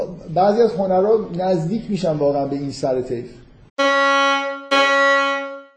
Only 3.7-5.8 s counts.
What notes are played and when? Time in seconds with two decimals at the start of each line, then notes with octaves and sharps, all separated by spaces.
3.79 C#4
4.72 C#4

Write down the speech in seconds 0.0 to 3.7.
بعضی از هنرها نزدیک میشن واقعا به این سر طیف.